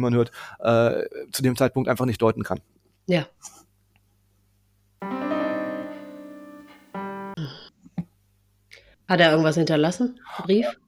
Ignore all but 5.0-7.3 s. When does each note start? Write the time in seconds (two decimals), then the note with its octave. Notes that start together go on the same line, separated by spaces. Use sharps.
5.02 G3
5.11 C4
5.22 D4
5.31 D#4
5.40 D4
6.94 G3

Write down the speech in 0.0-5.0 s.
man hört, äh, zu dem Zeitpunkt einfach nicht deuten kann. Ja.